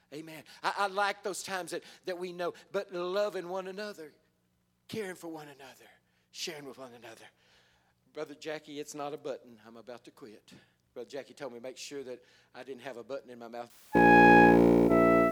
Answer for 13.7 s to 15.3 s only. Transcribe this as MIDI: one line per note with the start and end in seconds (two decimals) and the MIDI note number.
13.95 14.86 34
13.95 14.57 80
14.90 15.29 34
14.90 15.29 76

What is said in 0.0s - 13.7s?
Amen. I, I like those times that, that we know, but loving one another, caring for one another, sharing with one another. Brother Jackie, it's not a button. I'm about to quit. Brother Jackie told me make sure that I didn't have a button in my mouth